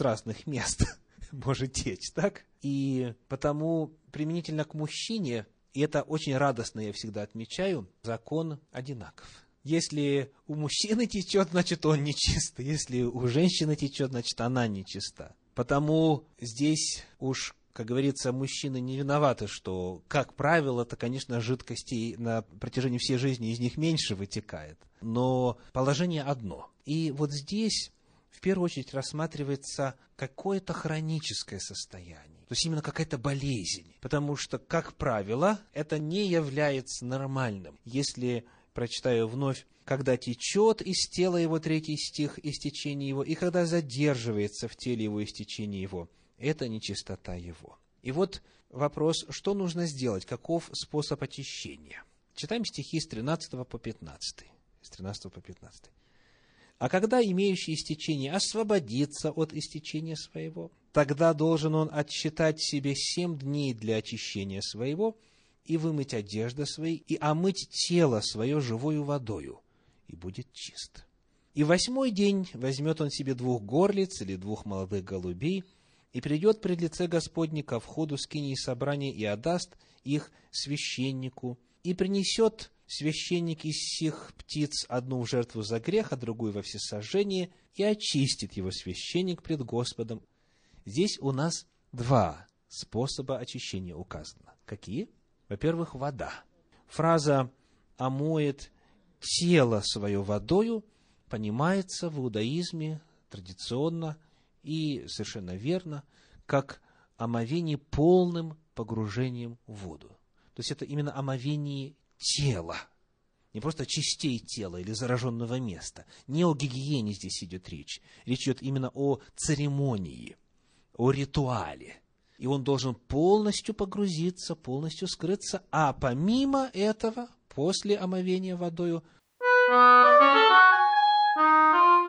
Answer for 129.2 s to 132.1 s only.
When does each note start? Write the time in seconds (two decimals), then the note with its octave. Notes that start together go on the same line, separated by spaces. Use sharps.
129.42 B4
129.70 B3
130.04 D5
130.20 C#4
130.35 A4
130.50 F#4
130.72 G#5
130.95 G#5
131.37 D#4
131.73 F4